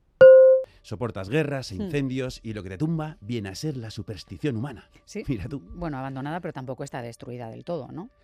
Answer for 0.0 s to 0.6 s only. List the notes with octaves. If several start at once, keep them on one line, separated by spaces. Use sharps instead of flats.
C5